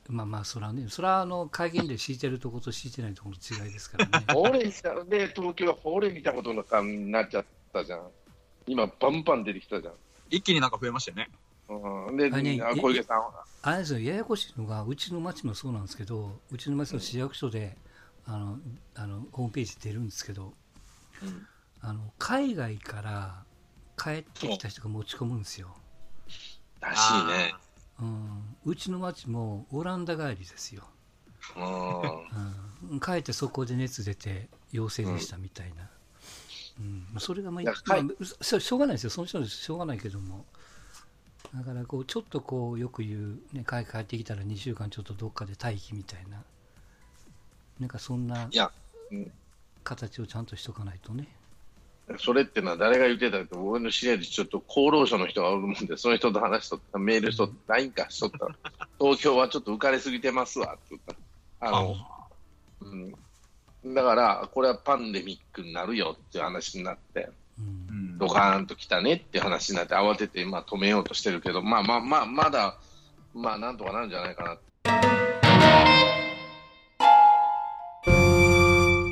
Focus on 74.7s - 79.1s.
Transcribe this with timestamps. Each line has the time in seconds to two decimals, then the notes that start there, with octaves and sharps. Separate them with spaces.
74.85 A#3 E5
75.02 B3
75.43 A#2 D#3 E3 F#3
75.60 D#2 D#3 D#4 E4
75.86 C5
77.00 F5 G#5 A5 B5
78.07 E1 F#2 C#3 F3 D6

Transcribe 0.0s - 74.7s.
まあまあそれはねそれはあの会見で敷いてるとこと敷いてないところの違いですからね 俺で、東京は俺見たことの感になっちゃったじゃん。今、バンバン出てきたじゃん。一気になんか増えましたよね。うん、で、あねあ小池さんは。あれですよややこしいのがうちの町もそうなんですけどうちの町の市役所で、あのあのホームページ出るんですけどうん。あの海外から帰ってきた人が持ち込むんですよ、らしいね。うん、うちの町もオランダ帰りですよ、うん。うん、帰ってそこで熱出て陽性でしたみたいな、うん。まあそれがまあ、まあしょしょうがないですよ。その人はしょうがないけども だからこうちょっとこうよく言う、ね、帰帰ってきたら2週間ちょっとどっかで待機みたいな なんかそんない形をちゃんとしとかないとね。それってのは誰が言ってたって、俺の知り合いでちょっと厚労省の人がおるもんで、その人と話しとった、メールしとった、LINE かしとった。ら、東京はちょっと浮かれすぎてますわって。言った。あ。の、うん。だから、これはパンデミックになるよっていう話になって、ドカーンと来たねって話になって、慌てて、まあ、止めようとしてるけど、まあまあまあ、まだ、まあ、なんとかなるんじゃないかな。